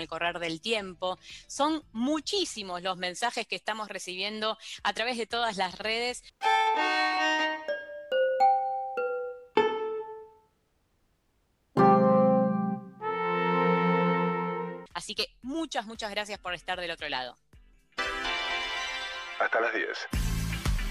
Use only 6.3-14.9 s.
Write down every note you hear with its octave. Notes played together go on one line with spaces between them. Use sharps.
A4 G5
D#4 F#4
D#4
D5
C5
G5
B4
A4
C3 D#3 F#3 G#3 C4 G4 C6
F3 C4 A4 A#4